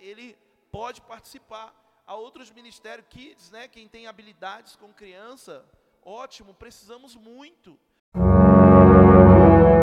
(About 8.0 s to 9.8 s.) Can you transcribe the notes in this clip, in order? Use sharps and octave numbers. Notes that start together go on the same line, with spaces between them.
C#2 F#2
E3